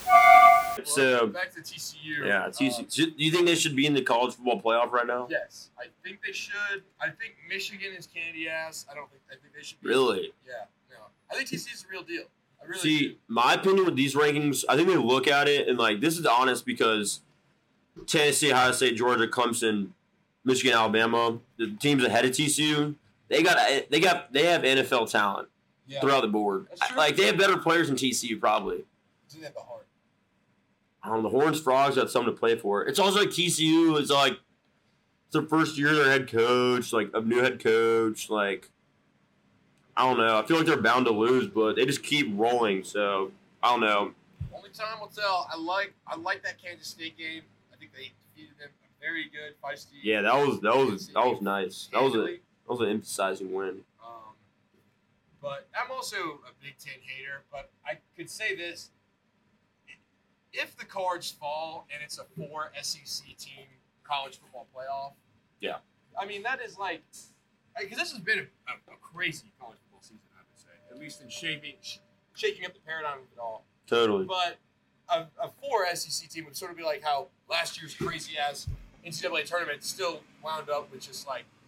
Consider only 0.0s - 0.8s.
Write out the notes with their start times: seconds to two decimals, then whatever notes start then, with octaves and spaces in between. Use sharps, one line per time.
0.06 F#5
0.09 D6
0.12 F5